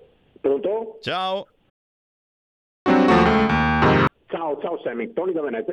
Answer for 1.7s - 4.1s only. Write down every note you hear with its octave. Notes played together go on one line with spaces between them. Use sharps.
F#3 G3 C4 D4 F#4
D#2 F3 F#3 A3 F#4
C#2 A3
D#2
F2 G#2 C3 D#3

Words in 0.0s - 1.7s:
Pronto? Ciao.